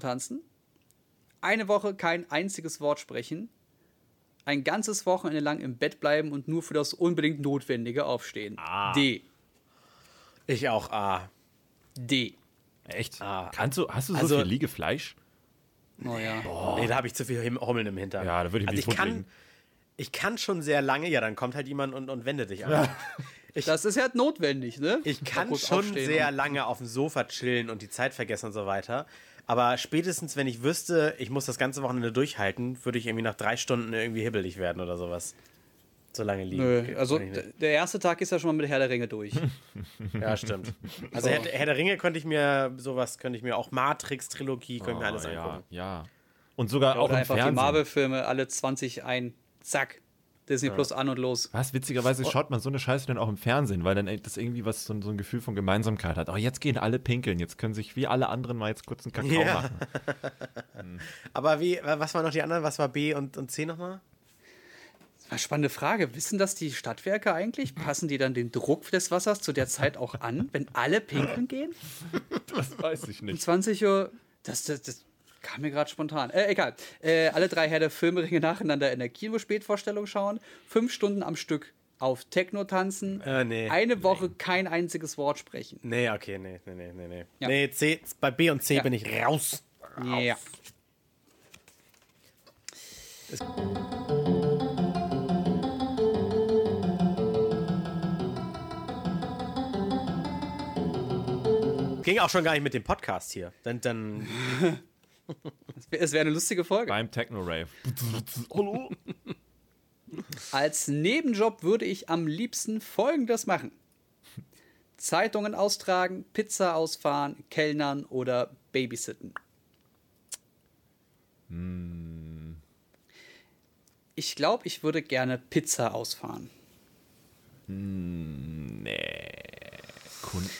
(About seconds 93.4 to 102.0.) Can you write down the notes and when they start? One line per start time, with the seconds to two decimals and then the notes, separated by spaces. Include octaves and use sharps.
93.41 B3
93.58 G2
93.75 B3
93.92 B3
94.09 D3
94.26 F2
94.43 D3
94.60 C4
94.78 F3
94.95 F4
95.12 C3
95.29 F3
95.46 E2
95.63 C4
95.80 C4
95.98 A3
96.15 G2
96.31 A3
96.49 A3
96.66 G2
96.83 F3
97.00 F3
97.18 A2
97.34 A2
97.51 E3
97.68 E3
97.85 E3
98.03 E3
98.20 B2
98.36 E4
98.55 E4
98.71 E4
98.88 B3
99.05 E3
99.22 B3
99.40 B3
99.56 C4
99.74 G3
99.91 C4
100.07 E3
100.25 D4
100.42 D4
100.59 D4
100.77 E2
100.94 B2
101.10 B2
101.28 B2
101.45 A3
101.63 C3
101.79 C3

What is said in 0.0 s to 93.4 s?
tanzen. Eine Woche kein einziges Wort sprechen. ein ganzes Wochenende lang im Bett bleiben und nur für das unbedingt Notwendige aufstehen. Ah. D. Ich auch A. D. Echt? Ah. Kannst du, hast du so Also- viel Liegefleisch? Oh ja. Nee, da habe ich zu viel Hummeln im Hintern. Ja, da würde ich also mich ich kann, ich kann schon sehr lange, ja, dann kommt halt jemand und, und wendet dich an. Ich, Das ist ja notwendig, ne? ich kann schon sehr lange auf dem Sofa chillen und die Zeit vergessen und so weiter. Aber spätestens, wenn ich wüsste, ich muss das ganze Wochenende durchhalten, würde ich irgendwie nach drei Stunden irgendwie hibbelig werden oder sowas. So lange liegen. Nö, also der erste Tag ist ja schon mal mit Herr der Ringe durch. Ja, stimmt. Also Herr, Herr der Ringe könnte ich mir sowas, könnte ich mir auch Matrix-Trilogie, könnte ich mir alles Oh, ja, angucken. ja. Und sogar auch im einfach die Fernsehen. Marvel-Filme alle 20 ein, zack, Disney Plus an und los. Was? Witzigerweise schaut man so eine Scheiße dann auch im Fernsehen, weil dann das irgendwie was so, ein- so ein Gefühl von Gemeinsamkeit hat. Oh, jetzt gehen alle pinkeln, jetzt können sich wie alle anderen mal jetzt kurz einen Kakao Ja. machen. Aber wie, was waren noch die anderen? Was war B und, und C nochmal? Eine spannende Frage. Wissen das die Stadtwerke eigentlich? Passen die dann den Druck des Wassers zu der Zeit auch an, wenn alle pinkeln gehen? Das weiß ich Um nicht. 20 Uhr, das, das, das kam mir gerade spontan. Äh, egal. Äh, alle drei Herr der Filmringe nacheinander in der Kino-Spätvorstellung schauen, fünf Stunden am Stück auf Techno tanzen, Äh, nee. eine Woche kein einziges Wort sprechen. Nee, okay, nee, nee, nee, nee. Nee, Ja. nee C, bei B und C Ja. bin ich raus. Ja. Es